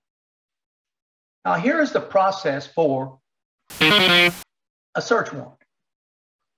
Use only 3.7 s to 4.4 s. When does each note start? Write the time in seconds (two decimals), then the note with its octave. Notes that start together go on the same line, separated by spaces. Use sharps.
3.81 D#3
3.90 G#3
3.99 F#3
4.09 F3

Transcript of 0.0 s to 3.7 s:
Now, here is the process for